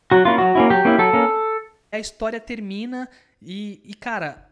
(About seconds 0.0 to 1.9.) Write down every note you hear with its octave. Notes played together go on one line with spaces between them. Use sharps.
F#3 F#4
A#3 C#4 E4 F4
F#3 F#4
A#3 C#4 E4
F#3 G4
A#3 C#4 E4
F#3 A4
A#3 C#4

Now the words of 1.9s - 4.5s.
a história termina e, e cara,